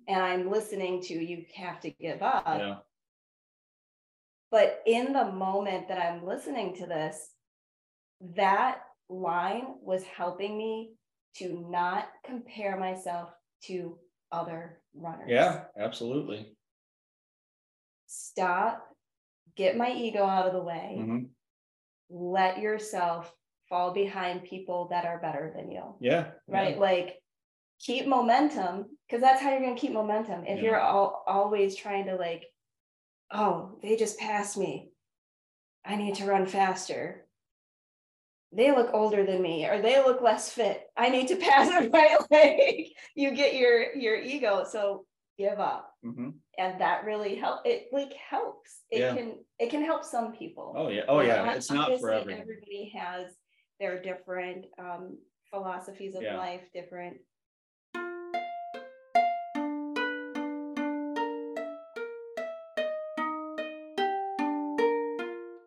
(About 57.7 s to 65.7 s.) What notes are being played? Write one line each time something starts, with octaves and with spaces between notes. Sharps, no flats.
F4
F5
C5
F5
D4
B4
D4
D4
A#4
E5
A#4
E5
D#5
D#4
D#5
G4
D4
A#4
F4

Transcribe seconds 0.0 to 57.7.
and I'm listening to "You have to give up," yeah, but in the moment that I'm listening to this, that line was helping me to not compare myself to other runners. yeah. Absolutely. stop, get my ego out of the way, Mhm. let yourself fall behind people that are better than you, Yeah, right? Like keep momentum because that's how you're going to keep momentum. If Yeah. you're all, always trying to like, oh, they just passed me. I need to run faster. They look older than me or they look less fit. I need to pass them right like you get your your ego so give up hmm and that really help it like helps it Yeah. can it can help some people Oh yeah, oh yeah. It's not for everyone. everybody has their different um philosophies of Yeah. life different